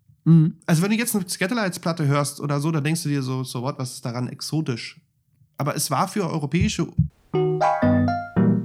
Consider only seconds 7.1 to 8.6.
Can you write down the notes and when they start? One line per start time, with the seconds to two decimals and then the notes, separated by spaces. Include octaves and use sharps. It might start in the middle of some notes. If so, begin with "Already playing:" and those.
7.34 D#3 F#4
7.61 D#5 F5 G5 G#5 B5 C#6
7.82 G2 D#3 B3 D#5 A6
8.08 F5
8.36 A#2 E3 F#3 G3 A#3